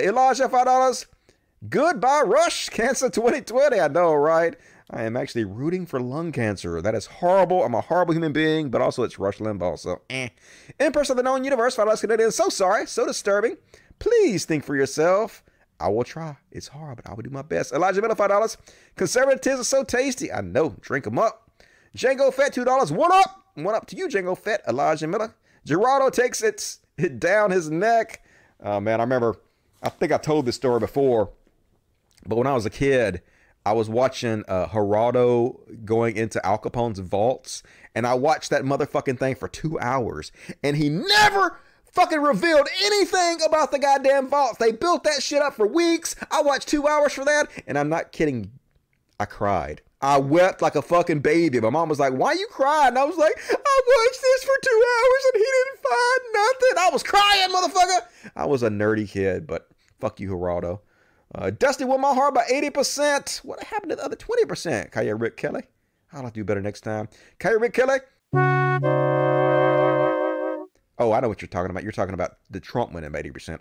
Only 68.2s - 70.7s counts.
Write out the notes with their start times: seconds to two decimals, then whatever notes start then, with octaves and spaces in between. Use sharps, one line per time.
68.33 C#3 F#4
68.83 D#4 F#4 C5 D5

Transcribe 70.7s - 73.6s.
Oh, I know what you're talking about. You're talking about the Trump winning by 80%.